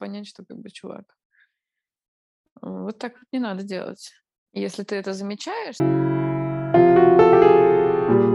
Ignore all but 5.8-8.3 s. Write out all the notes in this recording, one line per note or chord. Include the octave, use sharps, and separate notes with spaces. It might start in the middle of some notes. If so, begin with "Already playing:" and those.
Already playing: C#3 F#3 E4
C3 F3 F4
F#4
A4
G4
G#4
A#2 G3